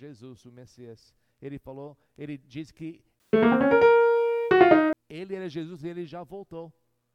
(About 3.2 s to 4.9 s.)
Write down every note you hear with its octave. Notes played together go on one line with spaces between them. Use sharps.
A3
A#3
C4
C#4
A#4
A#4
F#4
F4
D#4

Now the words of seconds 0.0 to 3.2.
Jesus, o Messias. Ele falou, ele diz que